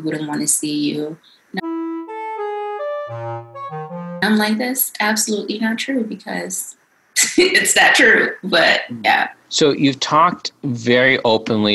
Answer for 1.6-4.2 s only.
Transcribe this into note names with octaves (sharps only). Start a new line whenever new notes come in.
E4
A4
G#4
D5
A#2
C#5
D#3
F3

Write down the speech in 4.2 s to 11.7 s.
I'm like, that's absolutely not true because it's not true. But yeah. So you've talked very openly